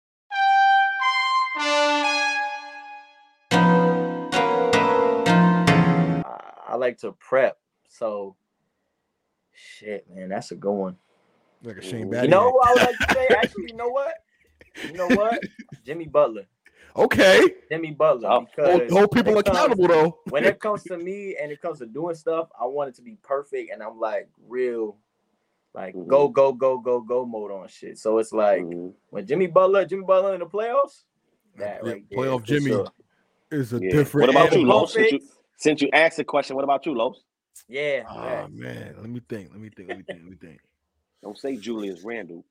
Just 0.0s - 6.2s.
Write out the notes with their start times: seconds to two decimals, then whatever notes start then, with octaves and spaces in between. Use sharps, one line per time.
0.32 G5
1.00 C6
1.56 D4
2.02 G#5
3.51 F3 B3 C#4 D#4
4.32 A#3 B3 C#4 F#4
4.73 A3 A#3 C#4 B4 D#5 E5
5.26 F3 D#4 F4
5.67 E2 C#3 F3 A4 C#5 D#5